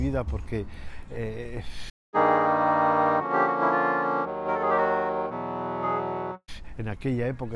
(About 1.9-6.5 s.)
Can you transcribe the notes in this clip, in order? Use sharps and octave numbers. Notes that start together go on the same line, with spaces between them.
G2 D#3 G3 A#3 D#4 G#4
D3 F3 A#3 C#4 F#4
G4
F#4
E4
F4
D#2 D#3 F#3
A#4
A4
G#4
G4
F#4
E2 B2 F#3
G#4